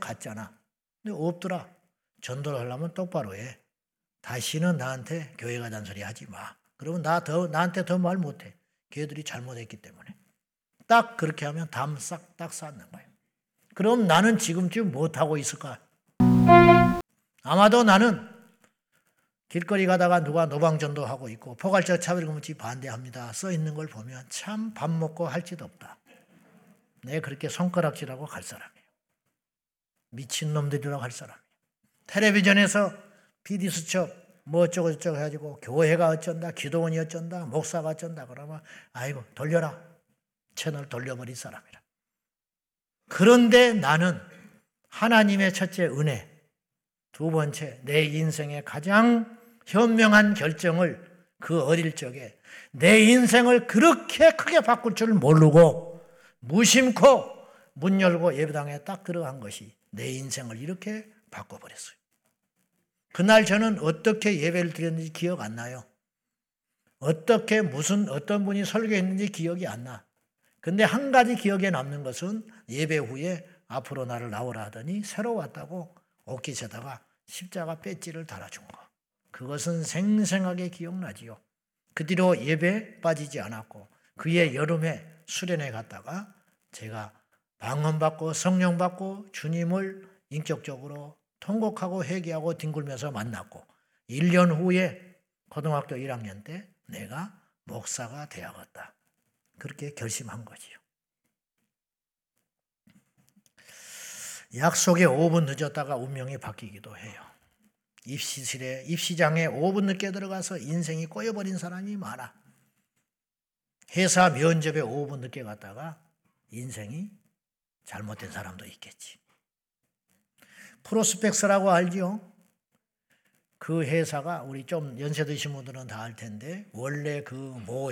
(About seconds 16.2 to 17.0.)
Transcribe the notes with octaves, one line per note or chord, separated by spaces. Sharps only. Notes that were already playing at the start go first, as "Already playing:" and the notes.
Already playing: B2 F#3 B3
F4